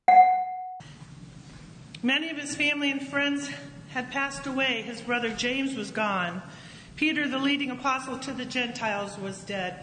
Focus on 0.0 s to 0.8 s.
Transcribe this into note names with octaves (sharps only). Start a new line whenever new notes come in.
F#5